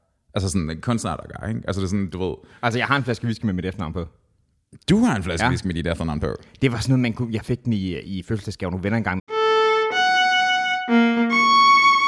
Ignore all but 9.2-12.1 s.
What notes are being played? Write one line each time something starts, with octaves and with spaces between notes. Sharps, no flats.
A4
F#5
A#3
C#6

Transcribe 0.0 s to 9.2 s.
Altså sådan kunstnere, der gør, ikke? Altså det er sådan, du ved, Altså, jeg har en flaske whisky med mit efternavn på. du har en flaske Ja. whisky med dit efternavn på. Det var sådan noget, man kunne, jeg fik den i, i fødselsdagsgave nogle venner engang,